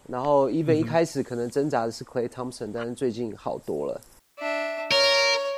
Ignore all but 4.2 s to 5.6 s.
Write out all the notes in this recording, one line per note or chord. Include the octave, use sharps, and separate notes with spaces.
D4 E5
A#4 C#5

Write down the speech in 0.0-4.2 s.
然后 Even 一开始可能挣扎的是 Clay Thompson，但是最近好多了。